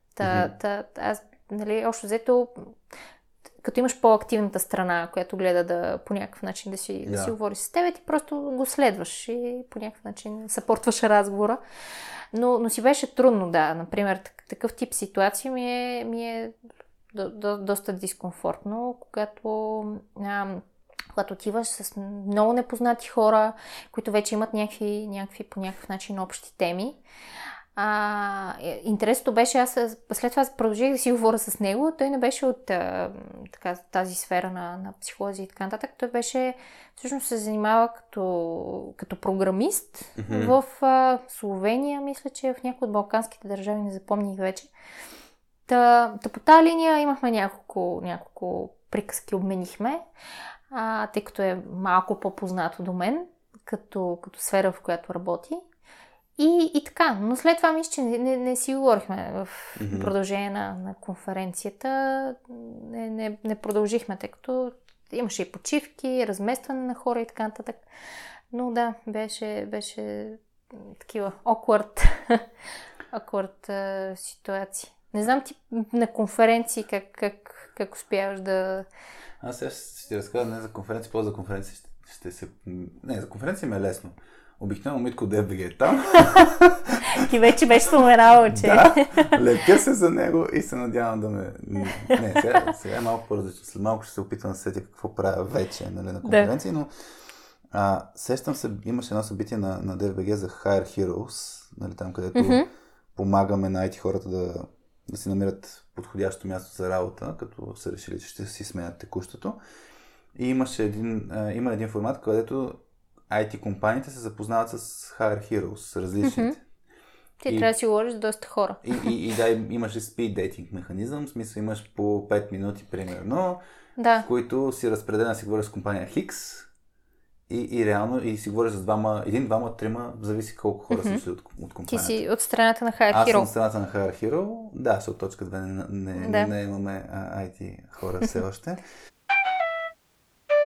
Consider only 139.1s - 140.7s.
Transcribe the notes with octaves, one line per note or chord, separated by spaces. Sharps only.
G5
F#5
E5
D5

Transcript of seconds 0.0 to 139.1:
Та, mm-hmm. та, аз, нали, още взето, като имаш по-активната страна, която гледа да по някакъв начин да си, yeah. да си говори с теб, ти просто го следваш и по някакъв начин съпортваш разговора. Но, но си беше трудно, да. Например, такъв тип ситуация ми е, ми е до, до, доста дискомфортно, когато, а, когато отиваш с много непознати хора, които вече имат някакви, някакви по някакъв начин общи теми. А, е, интересното беше, аз след това продължих да си говоря с него. Той не беше от а, така, тази сфера на, на психология и така нататък. Той беше, всъщност се занимава като, като програмист mm-hmm. в а, Словения, мисля, че в някои от балканските държави, не запомних вече. Та, та по тази линия имахме няколко, няколко приказки, обменихме, а, тъй като е малко по-познато до мен, като, като сфера, в която работи. И, и така, но след това мисля, че не, не, не си говорихме в mm-hmm. продължение на, на конференцията. Не, не, не продължихме, тъй като имаше и почивки, разместване на хора и така нататък. Но да, беше, беше такива awkward, awkward uh, ситуации. Не знам ти на конференции как, как, как успяваш да... Аз сега ще ти разкажа не за конференции, по за конференции ще, ще се... Не, за конференции ми е лесно. Обикновено Митко ДБГ е там. Ти вече беше споменавал, че... Да, лепя се за него и се надявам да ме... Не, сега, сега е малко по-различно. След малко ще се опитам да сетя какво правя вече нали, на конференции, да. но а, сещам се, имаше едно събитие на, на DFBG за Hire Heroes, нали, там където mm-hmm. помагаме на IT хората да, да си намерят подходящо място за работа, като са решили, че ще си сменят текущото. И имаше един, а, има един формат, където IT компаниите се запознават с Hire Heroes, с различните. Mm-hmm. Ти и, трябва да си говориш с доста хора. И, и, и да, имаш и speed dating механизъм, в смисъл имаш по 5 минути примерно, да. в които си разпределена си говориш с компания Хикс и, и реално и си говориш с двама, един, двама, трима, зависи колко хора mm-hmm. са от, от компанията. Ти си от страната на Hire Hero. Аз съм от страната на Hire Hero, да, защото точка 2 не, не, да. не имаме а, IT хора все още.